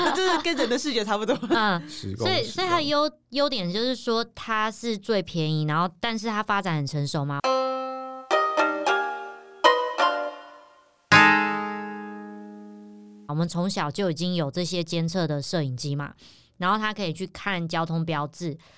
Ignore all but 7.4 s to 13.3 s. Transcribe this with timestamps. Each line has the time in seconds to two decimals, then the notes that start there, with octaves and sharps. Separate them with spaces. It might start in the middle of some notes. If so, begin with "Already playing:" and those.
7.44 C4
8.31 G4 A#4 D#5
8.57 G3 D4 D#4
8.86 A#3 G4 G#5
9.64 B4 D#5 B5 C6
9.98 B2 D4 F5 C6
11.12 G#3 D#4 A4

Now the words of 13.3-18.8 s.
我们从小就已经有这些监测的摄影机嘛，然后它可以去看交通标志。